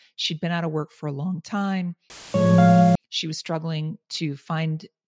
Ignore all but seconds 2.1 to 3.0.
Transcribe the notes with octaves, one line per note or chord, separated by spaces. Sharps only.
A2 F3 G#3 C#5
F5